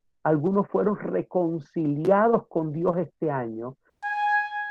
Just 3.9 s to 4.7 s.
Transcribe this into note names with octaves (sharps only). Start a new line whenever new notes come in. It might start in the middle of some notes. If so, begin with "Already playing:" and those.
G#5